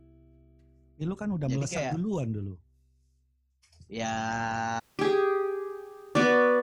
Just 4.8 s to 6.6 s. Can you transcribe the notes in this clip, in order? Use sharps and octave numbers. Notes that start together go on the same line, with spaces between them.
G4 G#4
B3 F#4 D5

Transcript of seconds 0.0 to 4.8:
Ya, lu kan udah Jadi melesat kayak- duluan dulu. Ya